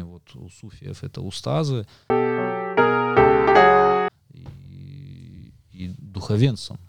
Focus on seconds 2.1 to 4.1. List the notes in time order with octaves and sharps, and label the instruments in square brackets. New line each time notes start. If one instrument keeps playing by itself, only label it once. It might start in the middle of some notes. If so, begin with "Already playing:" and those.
Already playing: [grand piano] B2 G4 A4
F#3
B2 G#4 A#4
C#2 G4 A4
G4
F#3 F#4 G#4